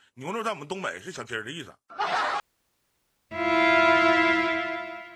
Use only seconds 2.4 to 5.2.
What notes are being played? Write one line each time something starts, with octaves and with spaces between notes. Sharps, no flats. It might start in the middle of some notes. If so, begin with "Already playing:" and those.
E4 F4